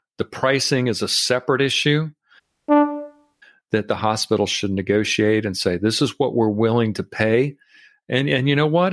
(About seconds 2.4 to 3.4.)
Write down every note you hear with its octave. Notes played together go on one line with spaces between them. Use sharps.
D4